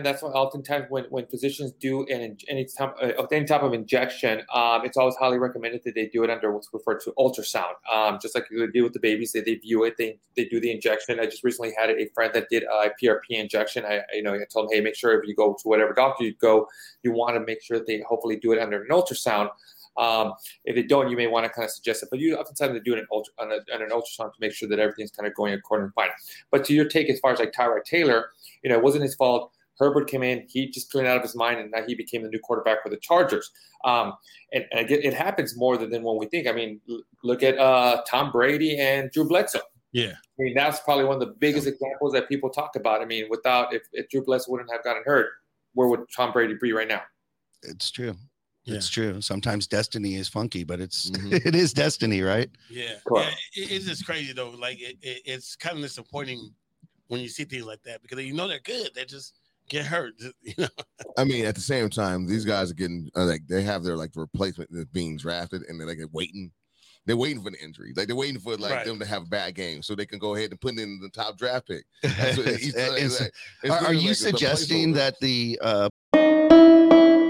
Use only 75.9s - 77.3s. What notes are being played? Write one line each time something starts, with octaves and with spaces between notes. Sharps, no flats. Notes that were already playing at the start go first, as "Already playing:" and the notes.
D#4
E4
E4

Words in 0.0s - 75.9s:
That's why oftentimes when, when physicians do an any type uh, any type of injection, um, it's always highly recommended that they do it under what's referred to ultrasound. Um, just like you do with the babies, they, they view it, they, they do the injection. I just recently had a friend that did a PRP injection. I you know I told him, hey, make sure if you go to whatever doctor you go, you want to make sure they hopefully do it under an ultrasound. Um, if they don't, you may want to kind of suggest it, but you oftentimes they do it ultra, on, a, on an ultrasound to make sure that everything's kind of going according to plan. But to your take, as far as like Tyrod Taylor, you know, it wasn't his fault. Herbert came in, he just played out of his mind, and now he became the new quarterback for the Chargers. Um, and, and again, it happens more than, than when we think. I mean, l- look at uh, Tom Brady and Drew Bledsoe. Yeah, I mean, that's probably one of the biggest examples that people talk about. I mean, without if, if Drew Bledsoe wouldn't have gotten hurt, where would Tom Brady be right now? It's true. Yeah. It's true. Sometimes destiny is funky, but it's Mhm. it is destiny, right? yeah, yeah. It, it's just crazy though. Like it, it, it's kind of disappointing when you see things like that because you know they're good. They just get hurt. You know, I mean, at the same time, these guys are getting uh, like they have their like replacement that's being drafted, and they're like waiting. They're waiting for the injury. Like they're waiting for like Right. them to have a bad game so they can go ahead and put it in the top draft pick. That's what- It's- he's- it's- like- it's are, are you like suggesting that the uh,